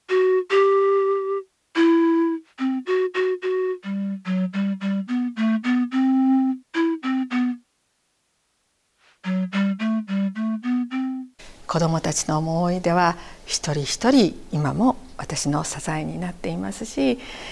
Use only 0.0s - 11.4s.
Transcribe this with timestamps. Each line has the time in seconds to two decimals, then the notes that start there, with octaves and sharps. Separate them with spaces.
0.09 F#4
0.51 G4
1.76 E4
2.59 C4
2.86 F#4
3.14 F#4
3.42 F#4
3.84 G3
4.26 F#3
4.53 G3
4.81 G3
5.08 B3
5.36 A3
5.64 B3
5.92 C4
6.75 E4
7.03 C4
7.31 B3
9.25 F#3
9.52 G3
9.79 A3
10.08 G3
10.35 A3
10.63 B3
10.91 C4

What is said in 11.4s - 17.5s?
子どもたちの思い出は一人一人今も私の支えになっていますし